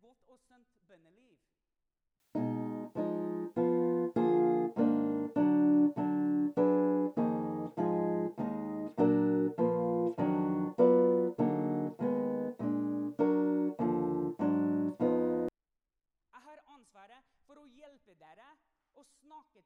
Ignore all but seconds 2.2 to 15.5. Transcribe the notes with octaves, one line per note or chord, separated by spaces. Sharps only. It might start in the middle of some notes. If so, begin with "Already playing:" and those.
B2 G#3 D#4
F3 G#3 D#4
F3 B3 F4
D3 F3 A#3 F4 G#4
G#2 D#3 A#3 D4
D3 F#3 D4
D3 F#3 D4
F#3 D4 G#4 B4
F2 D#3 A#3 D#4 G#4
G#2 F3 G#3 D#4 G#4
D#2 D#3 G#3 D#4
A#2 F#3 D4 F#4 A#4
A#2 F3 A#3 F4 B4
F2 D#3 F#3 D4 F#4
F#3 B3 F4 B4 D5
D3 F#3 A#3 D#4 G#4
D#2 D#3 G#3 B3
A#2 G#3 D4
F#3 D4 F#4 A#4
D#2 D3 F3
G#2 F#3 D4
F2 F3 B3 D#4